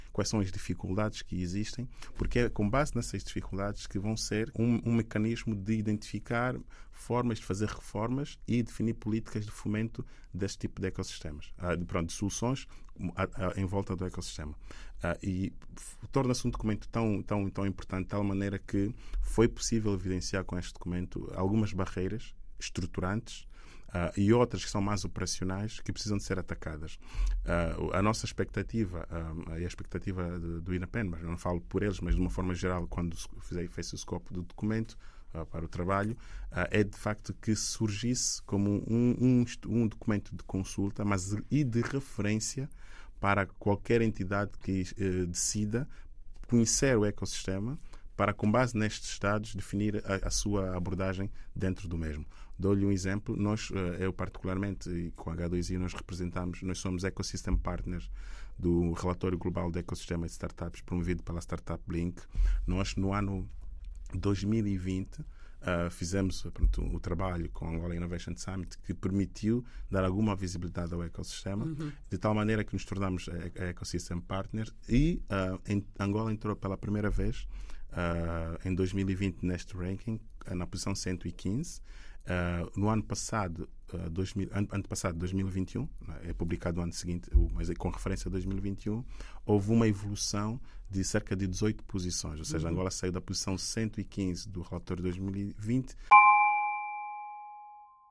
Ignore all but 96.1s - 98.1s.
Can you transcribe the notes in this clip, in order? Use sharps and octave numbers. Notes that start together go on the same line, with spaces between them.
G#5 C6 D7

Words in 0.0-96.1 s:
quais são as dificuldades que existem, porque é com base nessas dificuldades que vão ser um, um mecanismo de identificar formas de fazer reformas e definir políticas de fomento deste tipo de ecossistemas, ah, de, pronto, de soluções em volta do ecossistema. Ah, e torna-se um documento tão, tão, tão importante de tal maneira que foi possível evidenciar com este documento algumas barreiras estruturantes uh, e outras que são mais operacionais que precisam de ser atacadas. Uh, a nossa expectativa uh, e a expectativa do, do INAPEN, mas não falo por eles, mas de uma forma geral, quando fez o escopo do documento, para o trabalho, é de facto que surgisse como um, um, um, documento de consulta, mas e de referência para qualquer entidade que eh, decida conhecer o ecossistema para, com base nestes estados, definir a, a sua abordagem dentro do mesmo. Dou-lhe um exemplo. Nós, eh, eu particularmente, e com a H2I, nós representamos, nós somos Ecosystem Partners do Relatório Global de Ecossistema de Startups, promovido pela Startup Blink. Nós, no ano 2020, Uh, fizemos pronto, o trabalho com o Angola Innovation Summit que permitiu dar alguma visibilidade ao ecossistema, uhum. de tal maneira que nos tornamos Ecosystem Partners e uh, em, Angola entrou pela primeira vez uh, em 2020 neste ranking, na posição 115. Uh, no ano passado, uh, 2000, ano, ano passado, 2021, né, é publicado no ano seguinte, mas é com referência a 2021, houve uma evolução de cerca de 18 posições, ou seja, uhum. Angola saiu da posição 115 do relatório de 2020